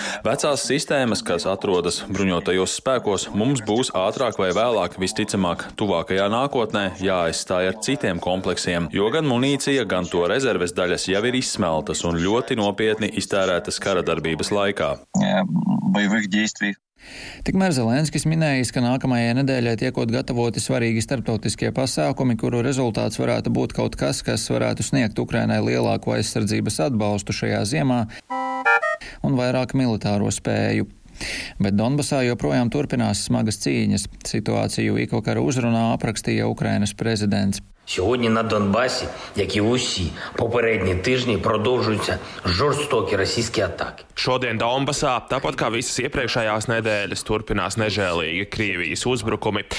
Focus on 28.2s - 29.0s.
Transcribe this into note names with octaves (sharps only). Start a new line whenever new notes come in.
C4 B5
A#4 D5 G5 G#5
D#5 E5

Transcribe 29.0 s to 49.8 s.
un vairāk militāro spēju. Bet Donbasā joprojām turpinās smagas cīņas. Situāciju Ikokara uzrunā aprakstīja Ukrainas prezidents. Сьогодні на Донбасі, як і в усі попередні тижні, продовжуються жорстокі російські атаки. Šodien Donbasā, tāpat kā visas iepriekšējās nedēļas, turpinās nežēlīgi Krievijas uzbrukumi.